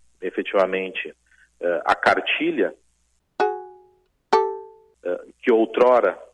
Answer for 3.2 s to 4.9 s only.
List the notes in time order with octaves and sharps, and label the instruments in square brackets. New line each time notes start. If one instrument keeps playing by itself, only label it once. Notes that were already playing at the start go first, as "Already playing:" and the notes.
[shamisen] F#4 G#4
G4 A4